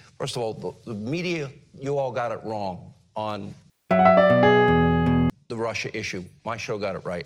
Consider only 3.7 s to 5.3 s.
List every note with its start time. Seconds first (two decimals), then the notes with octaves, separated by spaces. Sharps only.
3.91 F#3 E5
3.99 F#5
4.05 E5
4.17 D5
4.30 B2
4.43 G#4
4.68 E2
5.06 B2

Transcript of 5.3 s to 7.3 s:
the Russia issue. My show got it right.